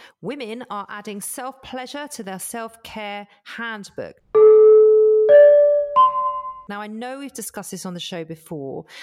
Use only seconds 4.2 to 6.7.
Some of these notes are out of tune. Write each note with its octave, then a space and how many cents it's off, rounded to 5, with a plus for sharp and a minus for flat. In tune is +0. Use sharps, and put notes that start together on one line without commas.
A4 -30
D5 -10
C6 -25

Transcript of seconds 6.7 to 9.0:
Now, I know we've discussed this on the show before,